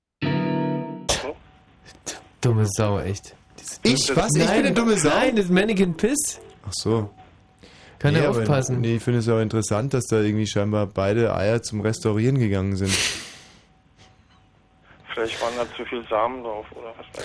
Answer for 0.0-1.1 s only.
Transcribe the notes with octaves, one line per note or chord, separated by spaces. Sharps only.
D3 F#3 B3 E4 A#4